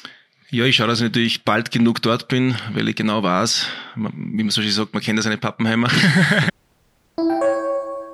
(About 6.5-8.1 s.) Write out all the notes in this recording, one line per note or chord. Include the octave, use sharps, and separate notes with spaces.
E4
G5
C#5